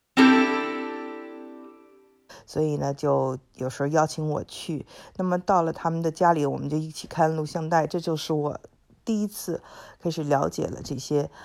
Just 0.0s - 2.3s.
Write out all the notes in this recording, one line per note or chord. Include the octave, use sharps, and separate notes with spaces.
C4 D4 E4 G4 A4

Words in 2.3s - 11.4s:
所以呢就有时候邀请我去。那么到了他们的家里，我们就一起看录像带，这就是我。第一次开始了解了这些，